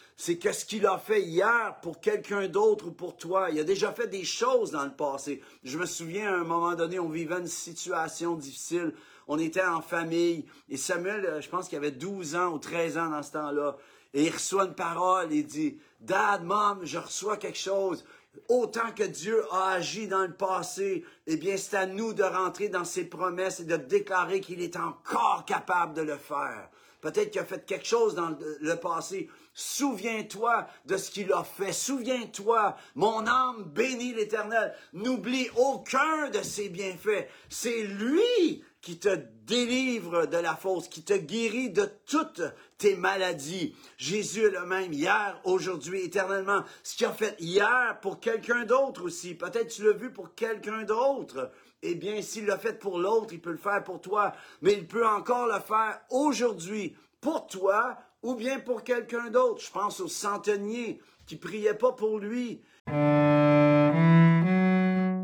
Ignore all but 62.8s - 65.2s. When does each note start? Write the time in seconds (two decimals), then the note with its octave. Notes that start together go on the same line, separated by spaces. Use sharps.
62.90 D3
63.94 E3
64.46 F#3